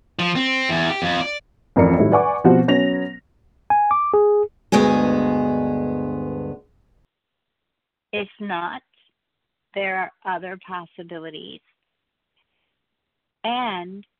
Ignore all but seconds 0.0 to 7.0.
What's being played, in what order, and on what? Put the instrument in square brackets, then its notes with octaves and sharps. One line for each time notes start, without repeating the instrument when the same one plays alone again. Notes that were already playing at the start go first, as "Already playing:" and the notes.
[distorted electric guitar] F3
C4
E2
G4
F2
D5
[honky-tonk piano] A1 F2 A#4 D5 C#7
A2 D#3 F#3 G3
B4 D5 F#5 G#5 C#6 D6
B2 F3 C4 F#4 G4
F#3 B3 C#4 A#6 F7
[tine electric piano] G#5
D6
G#4
[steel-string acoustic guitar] D2 G2 G#3 B3 G#5